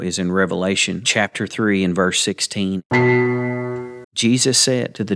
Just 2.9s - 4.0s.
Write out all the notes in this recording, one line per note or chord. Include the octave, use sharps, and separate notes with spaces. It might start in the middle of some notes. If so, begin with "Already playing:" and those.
B2 A5 B6 C7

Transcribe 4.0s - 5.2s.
Jesus said to the